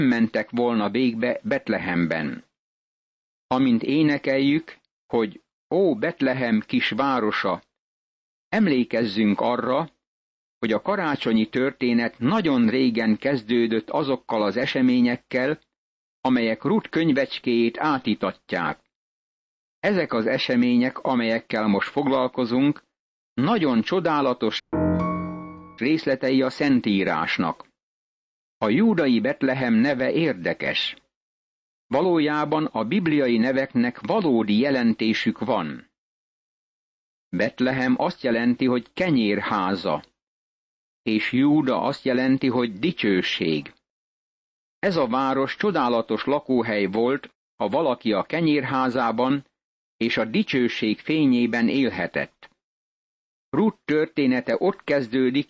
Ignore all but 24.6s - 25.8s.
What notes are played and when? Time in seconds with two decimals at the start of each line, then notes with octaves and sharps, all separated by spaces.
24.73 F1
24.99 C#6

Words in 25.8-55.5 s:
részletei a Szentírásnak. A júdai Betlehem neve érdekes. Valójában a bibliai neveknek valódi jelentésük van. Betlehem azt jelenti, hogy kenyérháza, és Júda azt jelenti, hogy dicsőség. Ez a város csodálatos lakóhely volt, ha valaki a kenyérházában és a dicsőség fényében élhetett. Ruth története ott kezdődik,